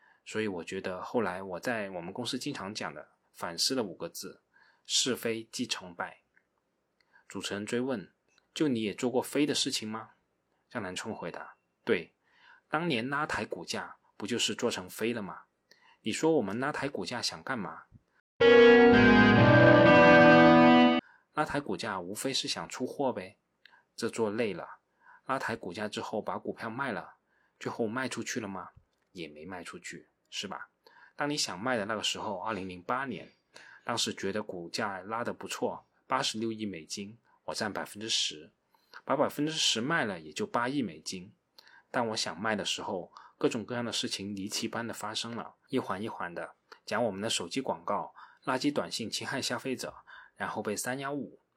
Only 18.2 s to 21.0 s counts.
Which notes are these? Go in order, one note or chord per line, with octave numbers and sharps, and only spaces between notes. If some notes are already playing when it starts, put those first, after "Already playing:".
F#2 B3 C#4 A#4 B4
A1 G#3 G6
B1 G2 D4 E4 D#5
E3 B3 E4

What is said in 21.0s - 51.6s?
拉抬股价无非是想出货呗。这做累了，拉抬股价之后把股票卖了，最后卖出去了吗？也没卖出去，是吧？当你想卖的那个时候，二零零八年，当时觉得股价拉得不错。”八十六亿美金，我占百分之十，把百分之十卖了也就八亿美金。但我想卖的时候，各种各样的事情离奇般的发生了，一环一环的，讲我们的手机广告、垃圾短信侵害消费者，然后被三幺五